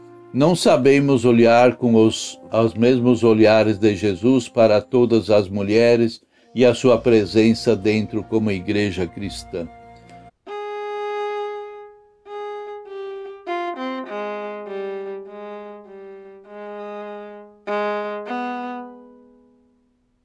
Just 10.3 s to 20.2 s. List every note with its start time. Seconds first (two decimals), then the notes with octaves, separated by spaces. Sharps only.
10.48 G#4
12.28 G#4
12.88 G4
13.47 F4
13.77 C4
14.07 G#3
14.67 G3
15.27 G#3
15.87 G3
16.47 G#3
17.67 G#3
18.26 B3